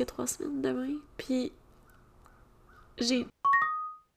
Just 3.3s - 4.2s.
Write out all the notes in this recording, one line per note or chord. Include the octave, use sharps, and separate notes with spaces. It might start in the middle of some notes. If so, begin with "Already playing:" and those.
C#6
A#6
D#6